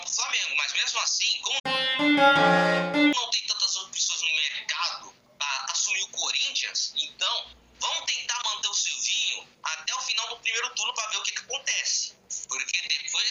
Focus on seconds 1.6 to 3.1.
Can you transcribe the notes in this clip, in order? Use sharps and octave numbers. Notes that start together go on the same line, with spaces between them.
C4
D4
C#4
F2
D4